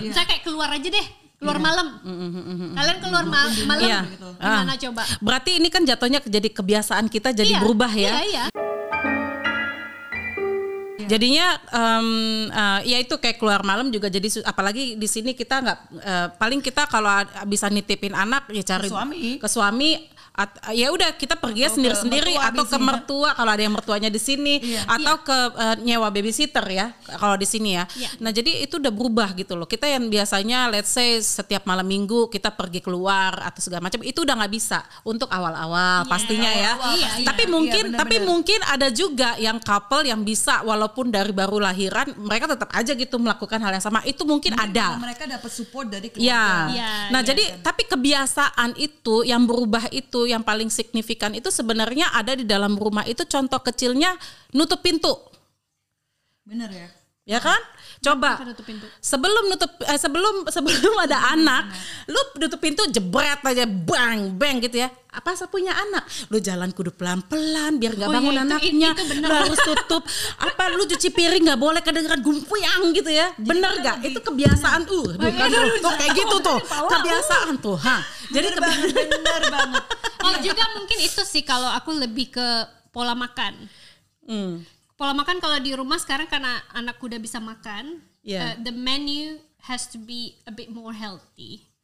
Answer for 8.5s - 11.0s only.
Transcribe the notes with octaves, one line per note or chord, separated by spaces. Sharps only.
G#4 D5 E5
A5 D#6 G6 D7
C#4 D5 A#6 D#7
F6 G#6 B6 D#7 F7
B6 D7
G4